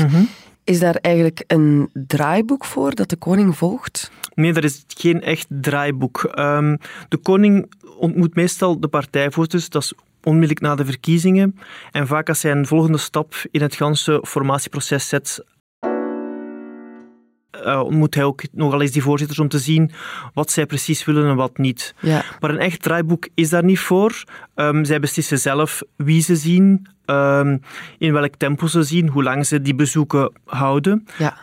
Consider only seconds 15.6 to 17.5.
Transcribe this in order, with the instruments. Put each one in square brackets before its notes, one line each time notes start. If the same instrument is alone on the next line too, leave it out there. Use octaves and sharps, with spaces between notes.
[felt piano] A#3 C#4 D4 E4 F#4 B4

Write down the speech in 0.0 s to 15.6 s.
Mm -hmm. Is daar eigenlijk een draaiboek voor dat de koning volgt? Nee, dat is geen echt draaiboek. Um, de koning ontmoet meestal de partijvoorzitters. Dat is onmiddellijk na de verkiezingen. En vaak als hij een volgende stap in het ganse formatieproces zet,